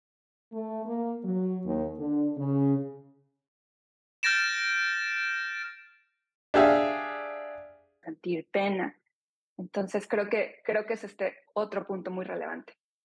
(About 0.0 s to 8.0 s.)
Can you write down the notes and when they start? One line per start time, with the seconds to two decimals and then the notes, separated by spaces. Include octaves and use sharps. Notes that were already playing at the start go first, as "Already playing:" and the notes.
0.52 A3
0.85 A#3
1.24 F#3
1.65 D#2
1.97 D3
2.37 C#3
4.23 F6 G6 A6 A#6 D7 E7
6.54 D4 G4 G#4 E5 F5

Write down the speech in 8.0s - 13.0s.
sentir pena. Entonces creo que creo que es este otro punto muy relevante.